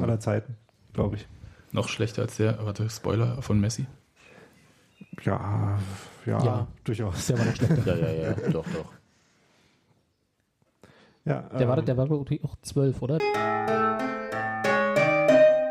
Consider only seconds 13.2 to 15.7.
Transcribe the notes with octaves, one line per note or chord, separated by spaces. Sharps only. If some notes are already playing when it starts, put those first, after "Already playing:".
Already playing: G#4
A2
A3
C4
A2
G#3 C#5
D#3 D5
C4 D#5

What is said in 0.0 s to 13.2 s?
aller Zeiten, glaube ich. Noch schlechter als der, warte, Spoiler von Messi. Ja, ja, Ja. durchaus. Der war noch schlechter. Ja, ja, ja, doch, doch. Ja, Der war, ähm, der war glaub ich, auch zwölf, oder?